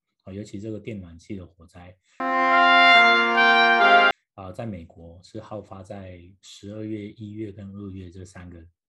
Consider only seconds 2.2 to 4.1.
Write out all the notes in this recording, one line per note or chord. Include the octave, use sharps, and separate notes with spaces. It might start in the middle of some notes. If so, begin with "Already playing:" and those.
Already playing: C4 F4
F5
A#3 F4
G5
G#3 C4 G4 F5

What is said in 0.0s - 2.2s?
啊，尤其这个电暖气的火灾